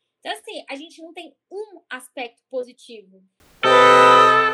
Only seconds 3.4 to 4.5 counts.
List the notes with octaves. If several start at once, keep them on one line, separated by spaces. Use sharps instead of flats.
C3 A4 B4 D#5 G5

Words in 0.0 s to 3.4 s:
Então, assim, a gente não tem um aspecto positivo